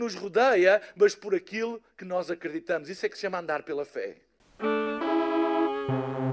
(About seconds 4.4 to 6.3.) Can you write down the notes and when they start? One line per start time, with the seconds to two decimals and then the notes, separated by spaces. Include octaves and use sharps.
4.59 A3 D4
5.01 C#4 E4 G#4
5.88 C3